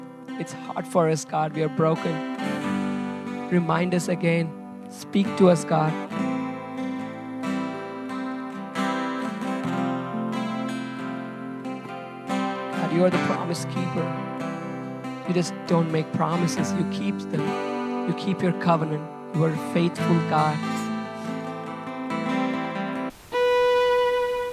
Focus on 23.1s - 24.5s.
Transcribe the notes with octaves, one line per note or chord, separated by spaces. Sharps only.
B4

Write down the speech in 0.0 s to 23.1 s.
It's hard for us, God. We are broken. Remind us again. Speak to us, God. God, you are the promise keeper. You just don't make promises, you keep them. You keep your covenant. You are a faithful God.